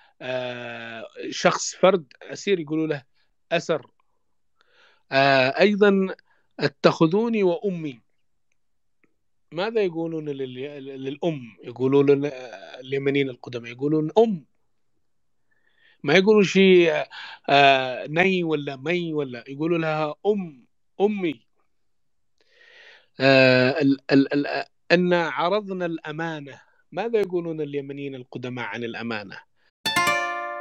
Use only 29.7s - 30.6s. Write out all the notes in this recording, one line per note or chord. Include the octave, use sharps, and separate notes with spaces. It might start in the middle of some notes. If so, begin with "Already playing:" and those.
A5
F4
D5